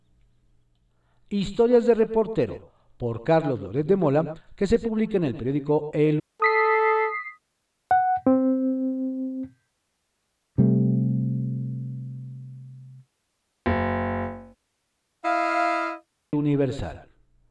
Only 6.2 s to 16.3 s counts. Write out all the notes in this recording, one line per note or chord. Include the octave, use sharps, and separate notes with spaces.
A4 D#6 B6 C7
F#5
C4
C3 G3 A3
F#1
E4 D#5 F5